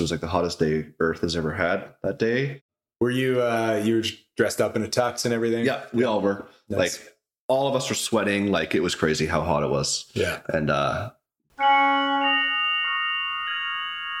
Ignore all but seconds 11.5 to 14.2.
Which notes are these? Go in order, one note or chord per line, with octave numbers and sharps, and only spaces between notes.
C#4 F#6 C#7 F#7
D#6 A#6 C#7 F7
C#6 F6 C7
F6 G#6 D#7 F#7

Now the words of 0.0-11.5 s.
It was like the hottest day Earth has ever had that day. Were you uh you were dressed up in a tux and everything? Yeah, we all were Nice. like all of us were sweating. Like it was crazy how hot it was. Yeah. and uh